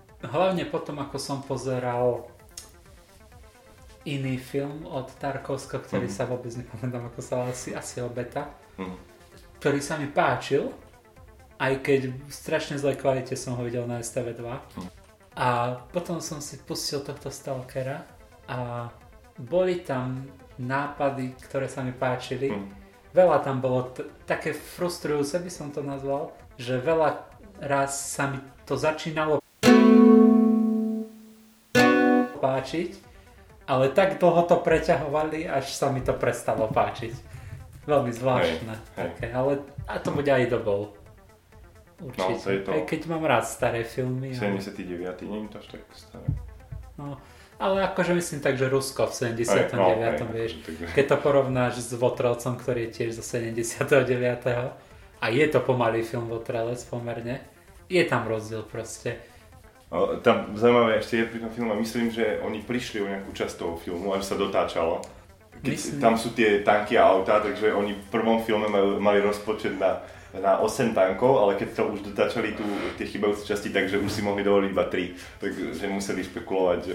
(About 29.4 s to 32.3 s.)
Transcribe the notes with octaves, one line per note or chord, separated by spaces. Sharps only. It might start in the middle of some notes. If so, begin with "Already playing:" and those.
A3 B3 F#4
B3 D4 F#4